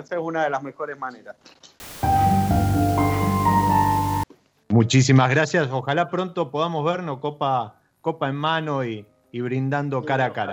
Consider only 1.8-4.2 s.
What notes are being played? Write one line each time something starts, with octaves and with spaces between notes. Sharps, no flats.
G1 G5
G3
G1 F5
D3
D3 C6
G3
G3 A#5
A5